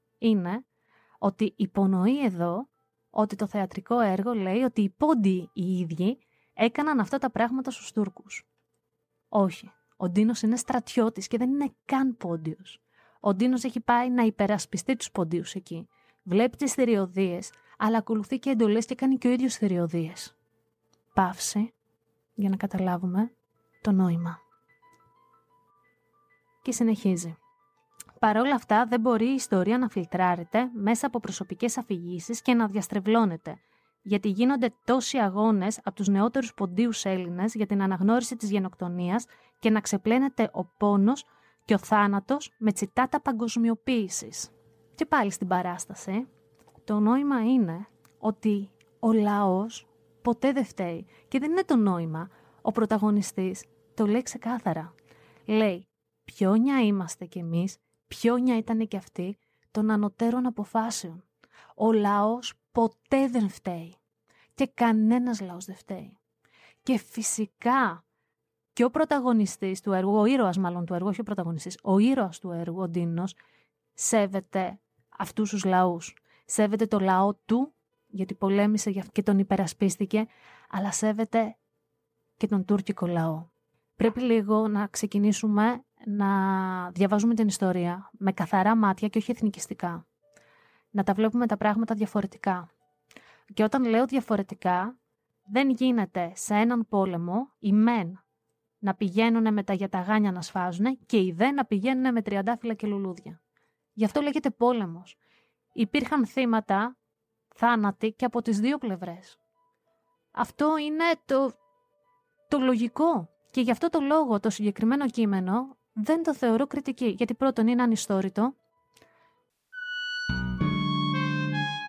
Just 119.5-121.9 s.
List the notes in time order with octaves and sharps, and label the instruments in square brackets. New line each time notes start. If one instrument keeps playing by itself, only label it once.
[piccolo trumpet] F#6
[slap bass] B1
[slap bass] D3 F#3 G#3 [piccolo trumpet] C#6
[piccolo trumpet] C5
G#5